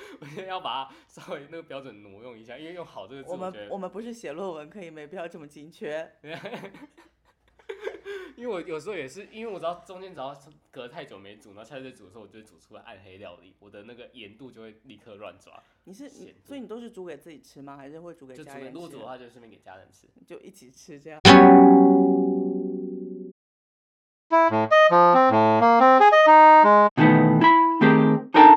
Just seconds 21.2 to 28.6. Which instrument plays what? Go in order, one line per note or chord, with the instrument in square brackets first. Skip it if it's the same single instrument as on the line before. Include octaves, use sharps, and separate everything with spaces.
[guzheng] F#3 G3 B3 C#4 C#5
[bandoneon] E4
A2
D#5
F3
C4
A2
A#3
C4
G#4
D#5
D#4
G#3
[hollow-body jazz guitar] B2 D#3 E3 A3 B3
E4 B5
D#3 A3 C4 G4 G#4 A#4
D4 D#4 A4 A#4 G5 A5